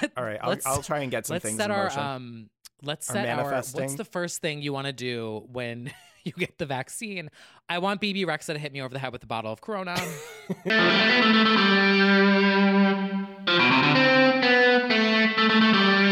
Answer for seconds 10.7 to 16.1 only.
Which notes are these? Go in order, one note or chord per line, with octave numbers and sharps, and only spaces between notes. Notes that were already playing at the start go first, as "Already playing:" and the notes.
Already playing: A3
F3
G3
A3
B3
A3
A3
A3
G3
F3
B2
C3
D3
C4
B3
A3
A3
A3
A3
G3